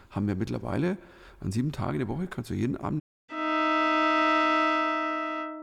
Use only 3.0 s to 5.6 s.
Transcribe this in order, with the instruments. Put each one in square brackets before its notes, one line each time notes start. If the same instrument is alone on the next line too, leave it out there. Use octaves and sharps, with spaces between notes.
[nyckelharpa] D#4 E5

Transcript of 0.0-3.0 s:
haben wir mittlerweile an sieben Tagen der Woche kannst du jeden Abend